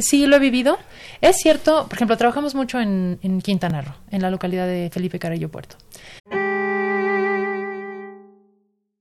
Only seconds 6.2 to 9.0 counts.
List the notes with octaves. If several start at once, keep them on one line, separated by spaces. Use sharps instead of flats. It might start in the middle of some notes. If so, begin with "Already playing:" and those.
G#3 G4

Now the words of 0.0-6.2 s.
sí, lo he vivido, es cierto, por ejemplo, trabajamos mucho en, en Quintana Roo, en la localidad de Felipe Carrillo Puerto.